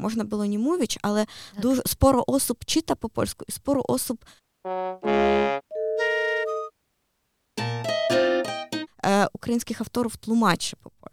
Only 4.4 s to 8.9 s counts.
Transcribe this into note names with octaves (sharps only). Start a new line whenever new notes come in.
F#3
C#3 G#3 F4
A4 D#5
A#4
D#6
A#2 A#4 A5
D#5 E5
C4 C#4 D#4 F4 D5
D#5 G5
D#4